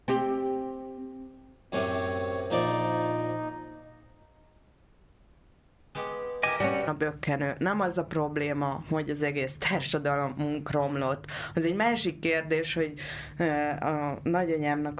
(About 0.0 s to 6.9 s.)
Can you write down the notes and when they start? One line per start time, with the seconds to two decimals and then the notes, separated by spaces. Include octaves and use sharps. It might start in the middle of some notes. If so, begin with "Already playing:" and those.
0.08 C4 G4
1.72 F#2 A2 C3 C#5
2.50 A#1 F3 D#4 D5
5.95 G#3 B3 G4
6.43 E4 G4 A#4 D#5 G#5 D6
6.60 B2 G3 C#4 F#4 F#5